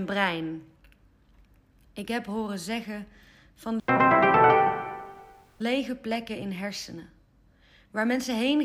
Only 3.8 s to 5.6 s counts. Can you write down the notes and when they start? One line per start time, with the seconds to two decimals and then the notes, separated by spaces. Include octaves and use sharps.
3.88 B2 C4 C5
4.00 C4 C5
4.11 G3 C4 E4 E5
4.23 G4 G5
4.34 B2 A4 A5
4.44 F#5
4.50 G4 G5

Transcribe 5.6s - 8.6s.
lege plekken in hersenen, waar mensen heen